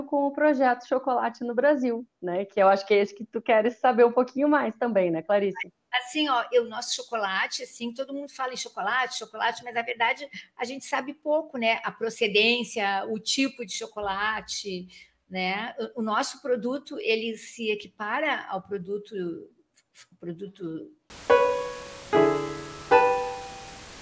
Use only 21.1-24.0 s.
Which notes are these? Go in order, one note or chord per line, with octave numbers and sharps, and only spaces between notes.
B4 C#5
D3 E4 G#4
G4 B4 A5